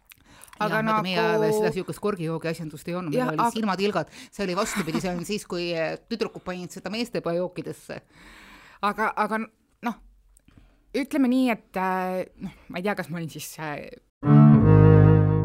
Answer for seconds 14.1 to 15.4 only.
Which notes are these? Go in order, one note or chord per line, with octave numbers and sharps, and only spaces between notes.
D3 A3
G#1 D#3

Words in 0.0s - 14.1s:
aga ja, nagu meie ajal seda niisugust korgijoogi asjandust ei olnud, meil olid aga... silmatilgad, see oli vastupidi, see on siis, kui tüdrukud panid seda meestepoe jookidesse. aga, aga noh, ütleme nii, et äh, noh, ma ei tea, kas ma olin siis äh,